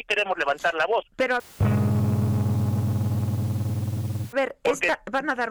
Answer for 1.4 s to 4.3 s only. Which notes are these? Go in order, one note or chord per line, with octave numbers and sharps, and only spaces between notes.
G2 A#2 C#3 G#3